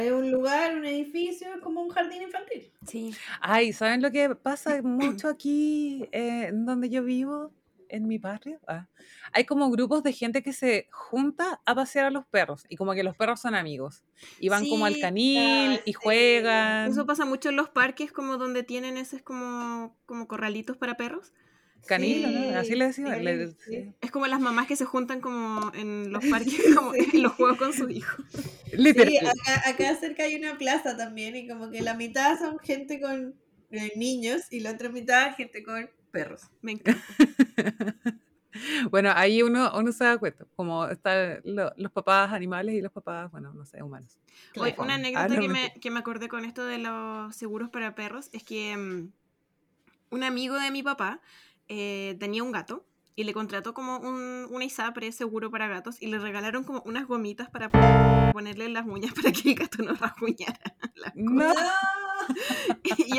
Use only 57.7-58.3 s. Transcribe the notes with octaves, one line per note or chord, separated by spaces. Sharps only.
C2 A4
F5